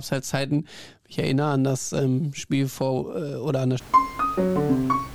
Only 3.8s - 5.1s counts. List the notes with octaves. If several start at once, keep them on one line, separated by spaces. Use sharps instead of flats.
C6
D#6
F#3
D3
C3
C#6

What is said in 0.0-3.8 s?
es halt Zeiten, ich erinnere an das ähm, Spiel vor äh, oder an das